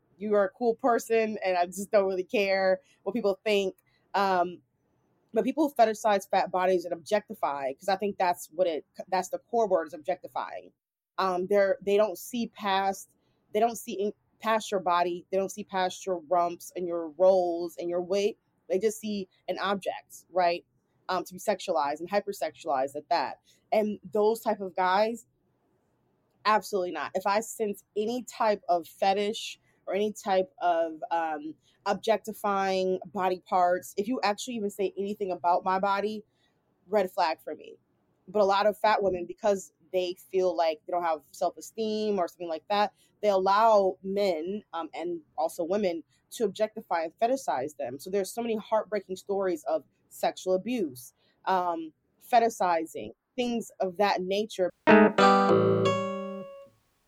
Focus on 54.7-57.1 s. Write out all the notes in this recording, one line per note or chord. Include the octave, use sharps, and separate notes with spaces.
G#3 A3 D#4
G3 B3 D#4 G4
A1
C#5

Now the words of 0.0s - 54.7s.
you are a cool person, and I just don't really care what people think. Um, but people fetishize fat bodies and objectify because I think that's what it that's the core word is objectifying. Um, they're they don't see past they don't see past your body. They don't see past your rumps and your rolls and your weight. They just see an object, right? Um, to be sexualized and hypersexualized at that. And those type of guys, absolutely not. If I sense any type of fetish or any type of um, objectifying body parts, if you actually even say anything about my body, red flag for me. But a lot of fat women, because they feel like they don't have self esteem or something like that, they allow men um, and also women to objectify and fetishize them. So there's so many heartbreaking stories of sexual abuse, um, fetishizing, things of that nature